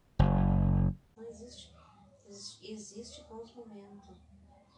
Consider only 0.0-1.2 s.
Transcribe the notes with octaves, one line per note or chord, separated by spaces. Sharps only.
F#1